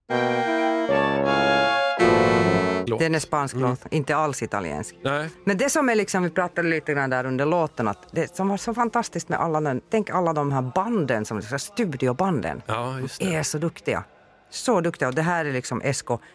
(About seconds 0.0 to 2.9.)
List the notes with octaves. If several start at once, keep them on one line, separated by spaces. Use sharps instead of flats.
B2 A#3 G5
E4
C#2 C#5 D5 A5
A2 F5 G#5
G#1 A#2 F3 A3 F#4 B4
F#2